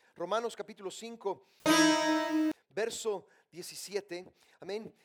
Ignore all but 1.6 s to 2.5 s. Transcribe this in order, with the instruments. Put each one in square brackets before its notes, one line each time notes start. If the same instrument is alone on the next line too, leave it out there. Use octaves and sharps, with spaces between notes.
[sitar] D#4 E4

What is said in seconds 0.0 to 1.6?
Romanos capítulo 5,